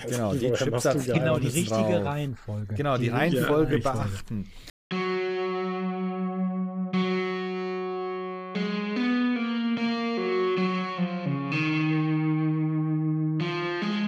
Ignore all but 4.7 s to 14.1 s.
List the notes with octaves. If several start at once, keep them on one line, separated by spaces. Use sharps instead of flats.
F#3
F#3
G#3
B3
A#3
A#3
F#3
F#3
F3
C#3
D#3
F3
G#3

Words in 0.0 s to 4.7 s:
Genau, die Chips genau, die richtige drauf. Reihenfolge. Genau, die Reihenfolge ja, beachten.